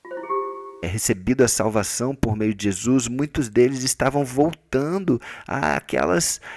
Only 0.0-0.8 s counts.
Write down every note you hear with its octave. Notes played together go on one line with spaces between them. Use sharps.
F4
C5
E4
G#4
G4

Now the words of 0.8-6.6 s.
é, recebido a salvação por meio de Jesus, muitos deles estavam voltando àquelas